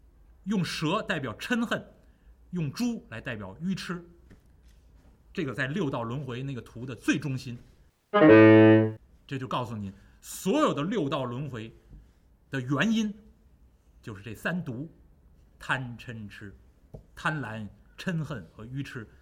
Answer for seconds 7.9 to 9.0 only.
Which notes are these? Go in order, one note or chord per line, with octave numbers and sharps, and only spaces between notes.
G#3
D#3
A2